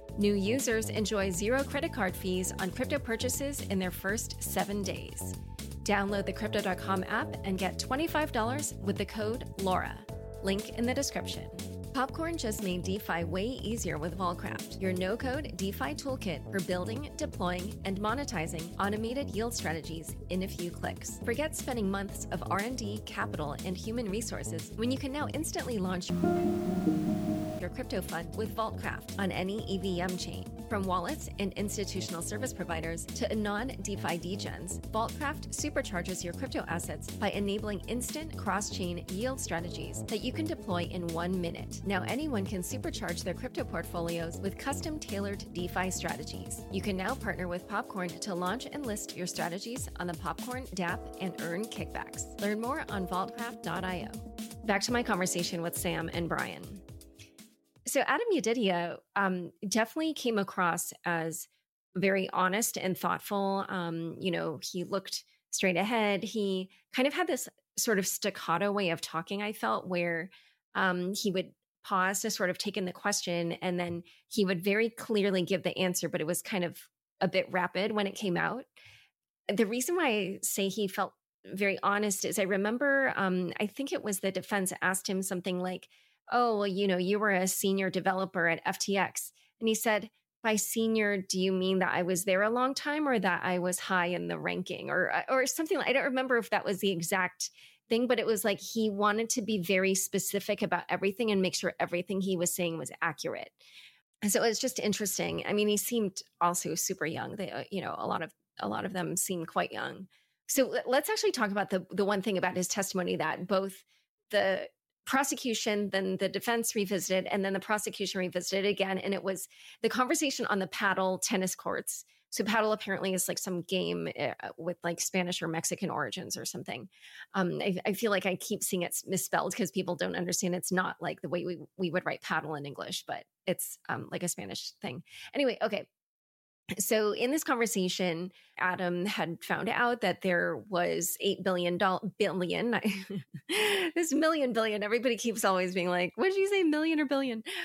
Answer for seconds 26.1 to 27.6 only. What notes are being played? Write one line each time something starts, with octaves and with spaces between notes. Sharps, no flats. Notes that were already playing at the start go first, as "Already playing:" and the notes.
Already playing: F2
G#2 F4
G#2
F#3
D#3
G#2
G#2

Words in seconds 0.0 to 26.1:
New users enjoy zero credit card fees on crypto purchases in their first seven days. Download the Crypto.com app and get $25 with the code LAURA. Link in the description. Popcorn just made DeFi way easier with Vaultcraft, your no-code DeFi toolkit for building, deploying, and monetizing automated yield strategies in a few clicks. Forget spending months of R&D, capital, and human resources when you can now instantly launch